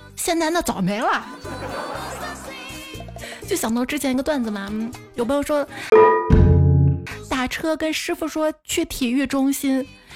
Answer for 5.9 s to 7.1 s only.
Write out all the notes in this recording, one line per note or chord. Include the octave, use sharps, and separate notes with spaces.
F4 A4
F2 C#3